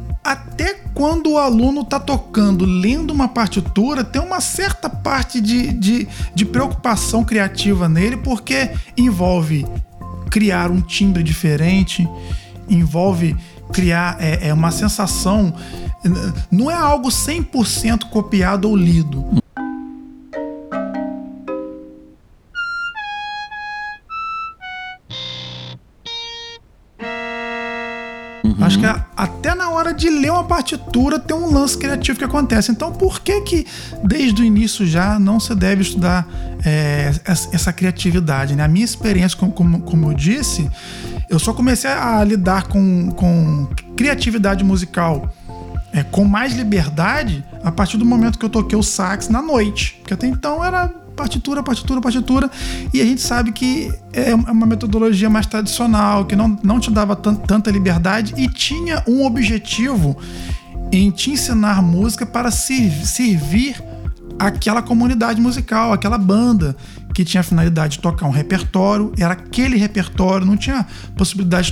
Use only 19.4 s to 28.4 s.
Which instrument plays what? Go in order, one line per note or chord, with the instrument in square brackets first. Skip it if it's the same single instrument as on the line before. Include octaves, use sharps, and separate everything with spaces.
[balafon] C4 D#4
D4 A#4 C#5 D#5
G3 C4 D5 E5 G#5 D6
C4 D4 D#5
D#4 G4 C5
[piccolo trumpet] F6
G#5
G#5
E6
F#5
[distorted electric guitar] B1 C5
A#4
[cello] A#3 E5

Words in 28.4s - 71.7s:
Acho que até na hora de ler uma partitura tem um lance criativo que acontece. Então, por que que desde o início já não se deve estudar é, essa essa criatividade? Né? A minha experiência, como, como, como eu disse, eu só comecei a lidar com, com criatividade musical é, com mais liberdade a partir do momento que eu toquei o sax na noite. Porque até então era partitura, partitura, partitura. E a gente sabe que é uma metodologia mais tradicional, que não, não te dava tan- tanta liberdade e tinha um objetivo em te ensinar música para ser- servir aquela comunidade musical, aquela banda que tinha a finalidade de tocar um repertório, era aquele repertório, não tinha possibilidade de